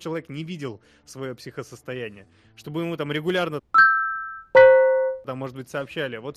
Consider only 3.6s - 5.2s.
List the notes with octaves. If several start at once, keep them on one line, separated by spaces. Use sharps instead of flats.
E6 G6
C5 A#5 C#6 F#6 B6